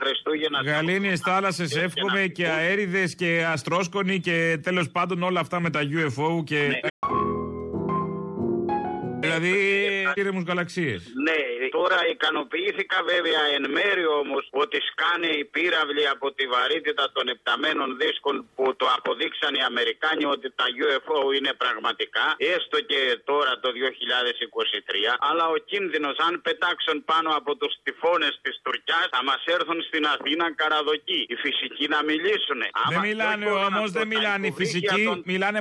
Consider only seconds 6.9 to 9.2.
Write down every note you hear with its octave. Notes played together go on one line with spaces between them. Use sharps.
C#6
E2 B2 G#3 B3 C6
G2 E3 G3 B3
C6
G1 F#2 C#3 F3 A#3
G#5
F#5
B2 F#3 B3